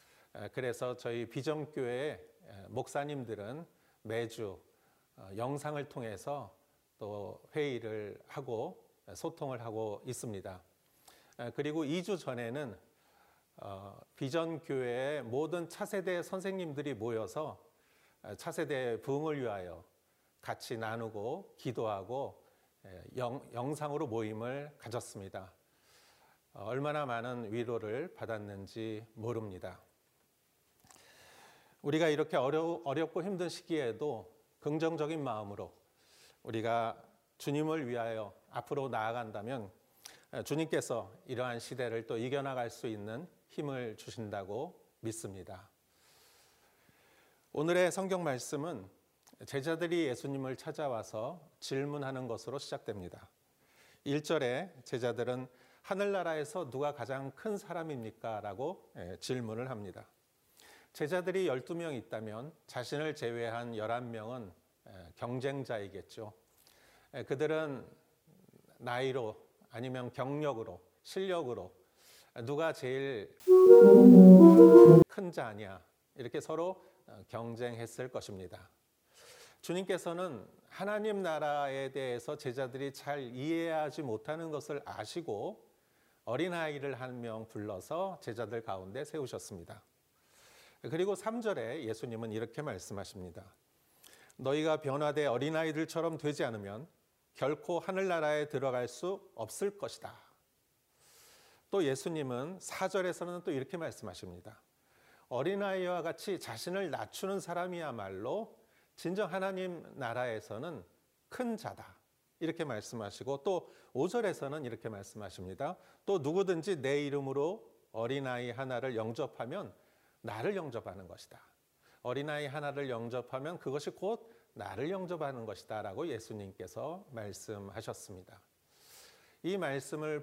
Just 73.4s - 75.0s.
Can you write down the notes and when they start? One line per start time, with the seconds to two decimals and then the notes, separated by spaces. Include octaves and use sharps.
73.48 F#4
73.68 A#4
73.83 G3
73.96 B3
74.11 F#3
74.38 E4
74.58 A#4
74.73 F4
74.87 E3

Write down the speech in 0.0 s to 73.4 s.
그래서 저희 비전교회 목사님들은 매주 어, 영상을 통해서 또 회의를 하고 소통을 하고 있습니다. 그리고 2주 전에는 어, 비전교회의 모든 차세대 선생님들이 모여서 차세대 부흥을 위하여 같이 나누고 기도하고 영, 영상으로 모임을 가졌습니다. 어, 얼마나 많은 위로를 받았는지 모릅니다. 우리가 이렇게 어려, 어렵고 힘든 시기에도 긍정적인 마음으로 우리가 주님을 위하여 앞으로 나아간다면 주님께서 이러한 시대를 또 이겨나갈 수 있는 힘을 주신다고 믿습니다. 오늘의 성경 말씀은 제자들이 예수님을 찾아와서 질문하는 것으로 시작됩니다. 1절에 제자들은 하늘나라에서 누가 가장 큰 사람입니까? 라고 예, 질문을 합니다. 제자들이 12명 있다면 자신을 제외한 11명은 예, 경쟁자이겠죠. 예, 그들은 나이로 아니면 경력으로, 실력으로 누가 제일